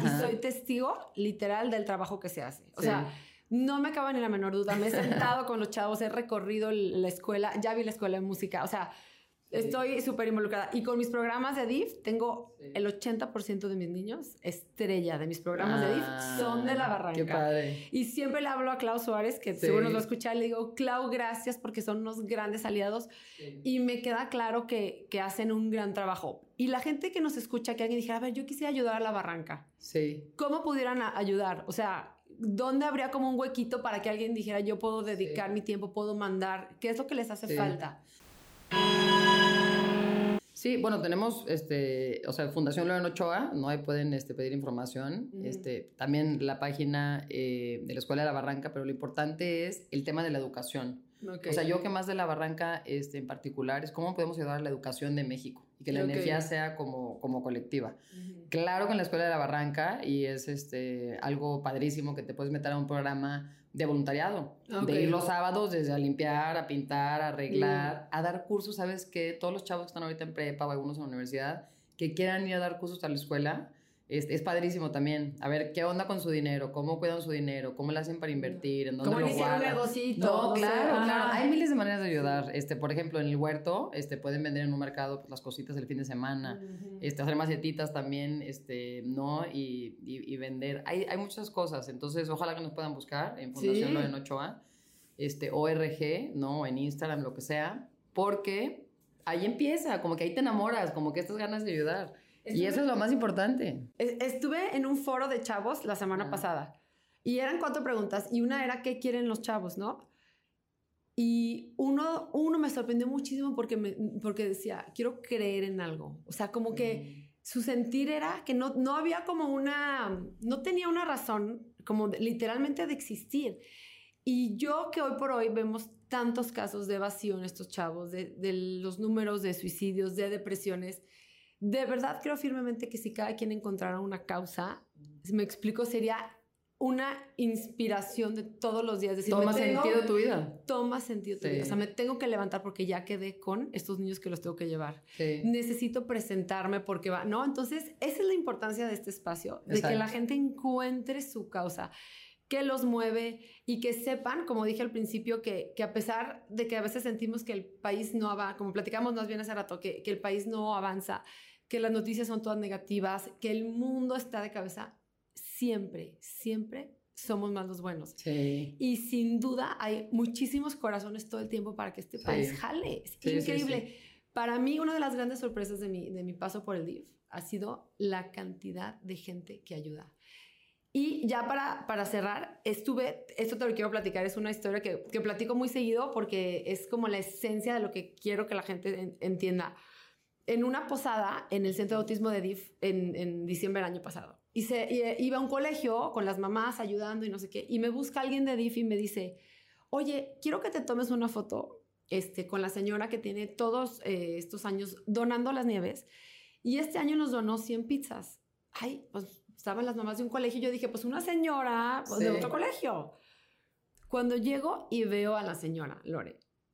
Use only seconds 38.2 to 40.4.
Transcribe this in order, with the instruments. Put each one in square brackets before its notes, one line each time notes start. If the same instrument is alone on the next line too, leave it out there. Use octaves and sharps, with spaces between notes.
[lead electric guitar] F#3 G#3 [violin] B5 G#6